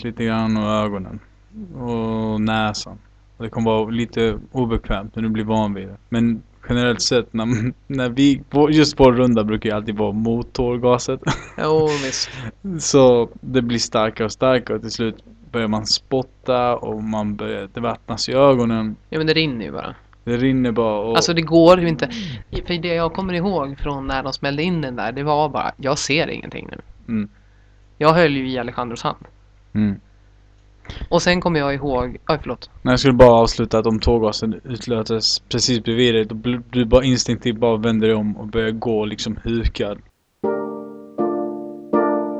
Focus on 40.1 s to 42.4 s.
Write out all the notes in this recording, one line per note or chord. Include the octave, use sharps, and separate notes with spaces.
A3 D4 G4 A#4 D5
A3 D4 F4 A#4 D5
A3 D4 F4 A#4 D5